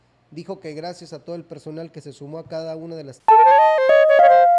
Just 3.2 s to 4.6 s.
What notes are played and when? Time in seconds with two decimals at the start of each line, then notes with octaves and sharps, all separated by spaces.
3.28 A4 A5
3.38 A#4
3.45 C5
3.51 C#5
3.58 D#5
3.78 C5
3.89 C#5 D#5
4.08 C#5
4.19 C#5 F5
4.29 C5